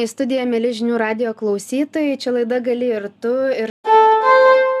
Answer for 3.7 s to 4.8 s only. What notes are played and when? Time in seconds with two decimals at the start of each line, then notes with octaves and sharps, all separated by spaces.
3.86 A4
4.24 C5